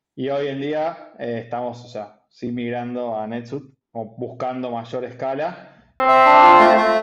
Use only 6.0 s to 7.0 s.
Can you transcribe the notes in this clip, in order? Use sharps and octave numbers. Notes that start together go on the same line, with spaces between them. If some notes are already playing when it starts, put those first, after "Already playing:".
Already playing: C4
E5
D4
F4
A3
A3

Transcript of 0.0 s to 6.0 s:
Y hoy en día eh, estamos, o sea, sí migrando a NetSuite, buscando mayor escala,